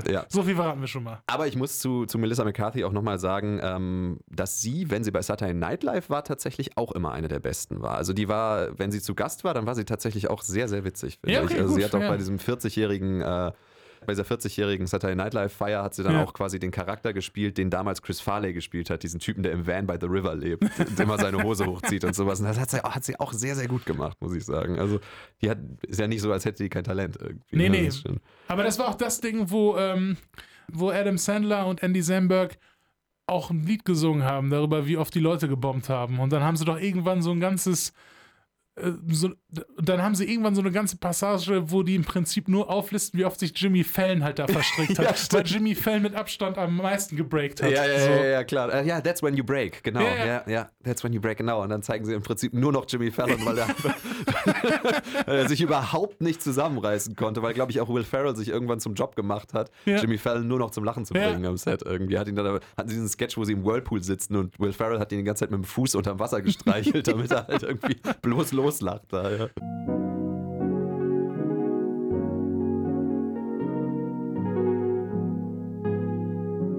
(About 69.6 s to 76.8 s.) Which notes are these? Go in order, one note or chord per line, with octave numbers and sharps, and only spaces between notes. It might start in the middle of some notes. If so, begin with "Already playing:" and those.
Already playing: G#2 F3 A#3 F5
F#2 C#3 F#3 B3 D#4
C#3 F#3 A#3 C#4 F#4
G#4
F#4
G#4
F#4
G#4
F#4
G#4
D#3 G#3 B3 D#4 F#4
G#4
F#4
F#2 D#3 A#3 C#4 F#4
G#4
D#3 A#3 C#4 F#4
G#4
A#4
C#3 F#3 B3 D#4 A#4
G#2 F#3 B3 A#4
G#4
F#4
G#4
G#2 F3 G#3 B3
G#2 F3 B3 G#4
D#3 F#3 C#4